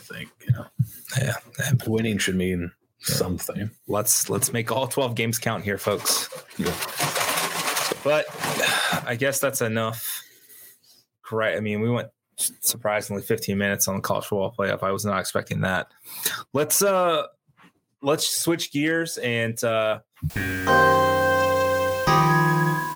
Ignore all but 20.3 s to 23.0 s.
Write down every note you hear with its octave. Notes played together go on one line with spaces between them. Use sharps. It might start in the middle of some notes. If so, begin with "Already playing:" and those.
F#2
D#2 C5 C6 G6
D#3 F3 D#4 G4 B5 G#6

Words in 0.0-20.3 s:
think. You know, yeah. Winning should mean something. Let's let's make all 12 games count here, folks. Yeah. But I guess that's enough. Correct. I mean, we went surprisingly 15 minutes on the college football playoff. I was not expecting that. Let's uh let's switch gears and uh